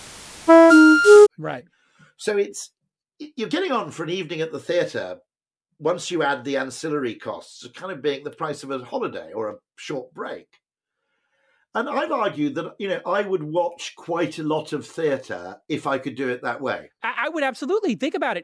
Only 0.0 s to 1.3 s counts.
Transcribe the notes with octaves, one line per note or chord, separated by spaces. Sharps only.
E4
D#4 F6
G#4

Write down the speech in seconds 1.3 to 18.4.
Right. So it's you're getting on for an evening at the theatre once you add the ancillary costs, kind of being the price of a holiday or a short break. And I've argued that, you know, I would watch quite a lot of theatre if I could do it that way. I, I would absolutely think about it.